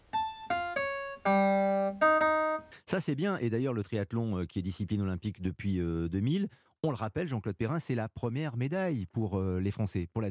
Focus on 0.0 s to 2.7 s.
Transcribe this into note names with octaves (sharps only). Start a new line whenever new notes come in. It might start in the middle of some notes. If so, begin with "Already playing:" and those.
A5
F4
C#5
G3
D#4
D#4